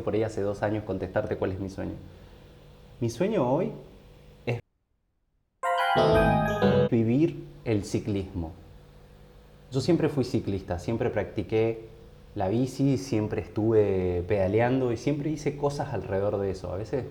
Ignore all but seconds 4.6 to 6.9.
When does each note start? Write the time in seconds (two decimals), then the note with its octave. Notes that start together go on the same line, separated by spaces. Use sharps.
5.63 C5 F5 A#5 B5
5.78 F5 G5 G#5 B5 F#6 G6
5.96 D#2 B2 A3 C4 E4 D#5
6.13 G#1 A2 D#5 G5 G#5 D#6
6.45 G#3 G#4 G#5
6.62 C#2 G2 D3 F#3 G#3 B3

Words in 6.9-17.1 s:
vivir el ciclismo. Yo siempre fui ciclista, siempre practiqué la bici, siempre estuve pedaleando y siempre hice cosas alrededor de eso. A veces